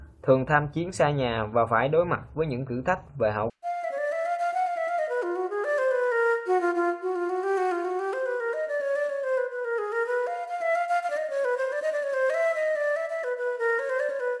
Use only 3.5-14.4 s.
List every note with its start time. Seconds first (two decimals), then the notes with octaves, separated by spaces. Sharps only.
3.63 F5
3.84 E5
3.91 C#5
3.98 D5
4.12 E5
4.26 F5
4.39 F5
4.54 F#5
4.67 F5
4.77 E5
4.88 F5
4.99 D#5
5.09 B4
5.23 F4
5.36 F#4
5.50 G#4
5.64 D5
5.78 C5
5.91 B4
6.12 A#4
6.47 F#4
6.61 F4
6.75 F4
7.02 F#4
7.16 F4
7.29 F#4
7.43 G4
7.57 F#4
7.71 F4
7.85 F#4
7.99 G4
8.13 C5
8.26 B4
8.40 A#4
8.53 D#5
8.68 D5
8.81 C#5
8.96 D5
9.09 C#5
9.23 C5
9.38 B4
9.50 B4
9.65 A#4
9.78 G#4
9.92 A#4
10.06 B4
10.27 F5
10.48 F5
10.61 E5
10.75 F5
10.89 F5
11.03 F5
11.10 D5
11.17 D#5
11.30 C#5
11.45 B4
11.57 C5
11.72 D5
11.82 D#5
11.92 D5
12.03 C#5
12.14 C5
12.30 D#5
12.34 E5
12.55 D#5
12.76 D5
12.96 E5
13.10 E5
13.24 B4
13.38 B4
13.59 A#4
13.79 C#5
13.89 C5
14.00 D5
14.10 C#5
14.20 B4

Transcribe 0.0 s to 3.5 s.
thường tham chiến xa nhà và phải đối mặt với những thử thách về hậu